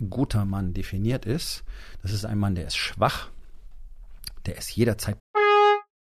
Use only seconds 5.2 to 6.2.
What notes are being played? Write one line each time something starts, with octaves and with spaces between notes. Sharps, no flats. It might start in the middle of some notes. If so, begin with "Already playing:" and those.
G#4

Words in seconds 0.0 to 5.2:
guter Mann definiert ist, das ist ein Mann, der ist schwach, der ist jederzeit